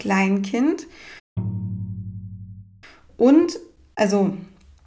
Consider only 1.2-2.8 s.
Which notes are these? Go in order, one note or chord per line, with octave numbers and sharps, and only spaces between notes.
G1 A2 F#3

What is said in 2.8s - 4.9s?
Und also